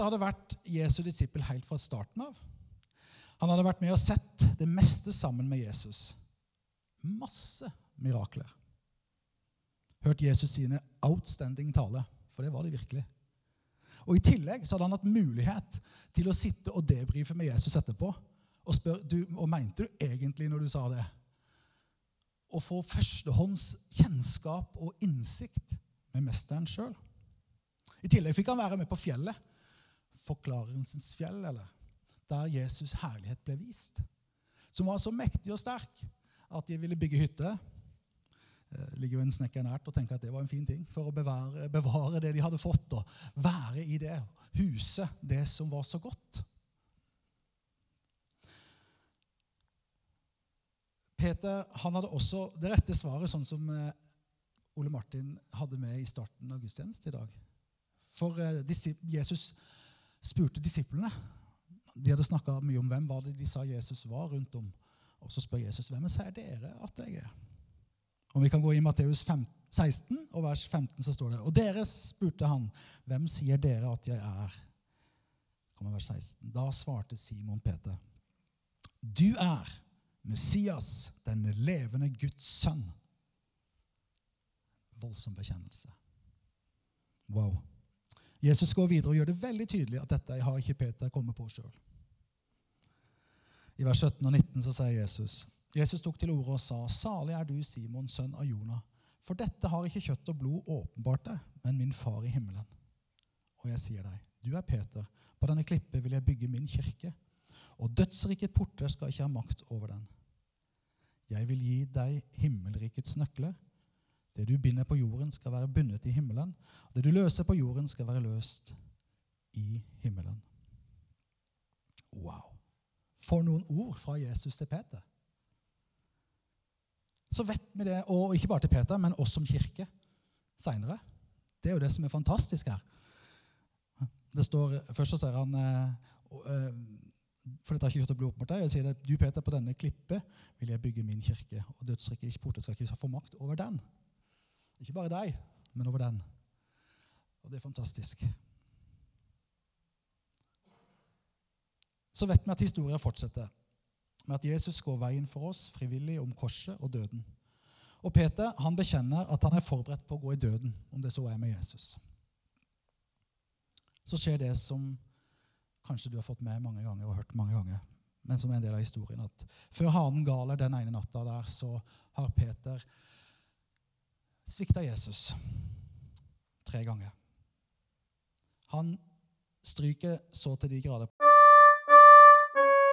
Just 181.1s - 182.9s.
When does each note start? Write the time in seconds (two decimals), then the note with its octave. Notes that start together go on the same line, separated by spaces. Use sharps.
181.21 D5
181.89 D5
182.56 C#5